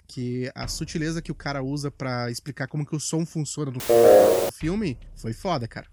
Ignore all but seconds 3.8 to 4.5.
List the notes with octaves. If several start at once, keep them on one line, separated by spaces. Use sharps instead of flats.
A#2
G#2
F#2